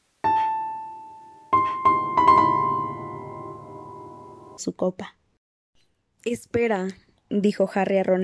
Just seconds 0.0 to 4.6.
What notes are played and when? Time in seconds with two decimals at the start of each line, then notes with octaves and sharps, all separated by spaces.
0.24 A5
1.53 C6
1.85 C6
2.17 B5
2.28 C6
2.38 B5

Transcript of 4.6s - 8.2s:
su copa. Espera, dijo Harry a Ron